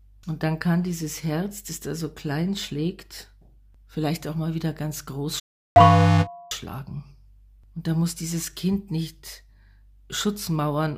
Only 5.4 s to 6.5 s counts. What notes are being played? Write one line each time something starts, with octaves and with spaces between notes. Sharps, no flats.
G2 E3 F5 B5 C#6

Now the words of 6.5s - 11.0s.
schlagen. Und da muss dieses Kind nicht Schutzmauern